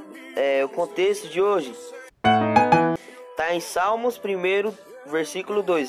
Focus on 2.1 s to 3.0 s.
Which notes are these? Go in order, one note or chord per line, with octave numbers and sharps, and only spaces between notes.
A2 F#5
D#4
B3 G#5
E3 G#5